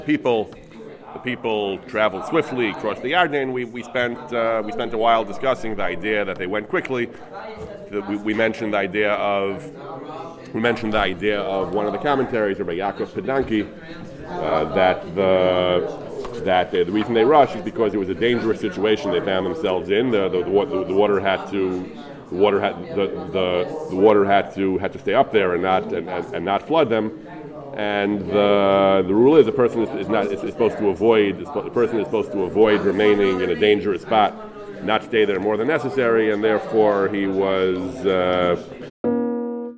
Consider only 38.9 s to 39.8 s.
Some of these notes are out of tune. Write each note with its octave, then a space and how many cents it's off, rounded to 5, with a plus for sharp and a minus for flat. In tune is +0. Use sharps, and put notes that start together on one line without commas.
A#3 +40 C#4 -5 E4 -35